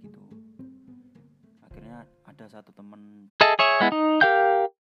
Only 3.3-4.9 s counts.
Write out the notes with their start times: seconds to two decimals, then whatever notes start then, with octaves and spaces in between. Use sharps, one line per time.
3.41 G#4 A4 D#5 E5 A5
3.59 G#4 C#5 E5
3.80 G#3 B3 E4
3.92 D#4
4.21 G4 A#4 F5 G5 G6